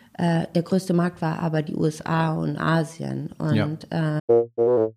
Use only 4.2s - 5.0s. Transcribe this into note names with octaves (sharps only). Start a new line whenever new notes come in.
A#2
A#2
B2
A2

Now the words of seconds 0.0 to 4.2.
Äh, der größte Markt war aber die USA und Asien. Und ja.